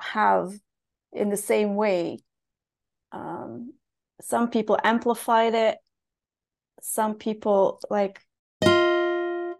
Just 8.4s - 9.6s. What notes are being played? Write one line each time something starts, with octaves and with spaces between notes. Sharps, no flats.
F4 D#5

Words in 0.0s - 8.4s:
have in the same way. Um, some people amplified it. Some people like